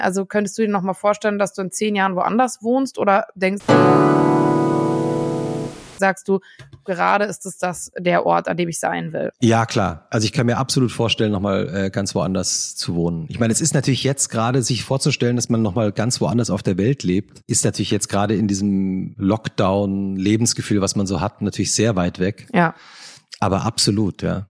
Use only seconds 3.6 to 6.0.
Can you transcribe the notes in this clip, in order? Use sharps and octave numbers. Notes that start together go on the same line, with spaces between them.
A#2 D3 E3 F#3 A3 B3